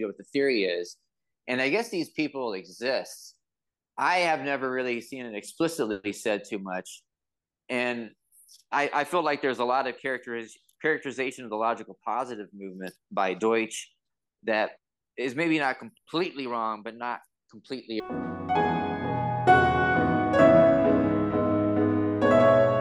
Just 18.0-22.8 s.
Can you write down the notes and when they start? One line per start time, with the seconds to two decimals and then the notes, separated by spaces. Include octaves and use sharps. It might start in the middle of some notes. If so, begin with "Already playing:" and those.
Already playing: F#4
18.10 F#2 E3 B3
18.49 F#5
18.55 F#2 E3 G#3 B3 G#4 G#5
19.01 B2 B3
19.47 E2 C#3 G#3 F#4 F#5
19.93 G#2 E3 B3
20.33 C#5
20.39 C#2 C#3 E3 B3 E4 E5
20.84 G#2 G#3 B3
21.30 G#2 G#3 B3
21.76 G#2 G#3 B3
22.22 B2 G#3 B3 C#5
22.31 E5
22.40 C#5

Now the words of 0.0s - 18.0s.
what the theory is. And I guess these people exist. I have never really seen it explicitly said too much. And I, I feel like there's a lot of characteriz- characterization of the logical positive movement by Deutsch that is maybe not completely wrong, but not completely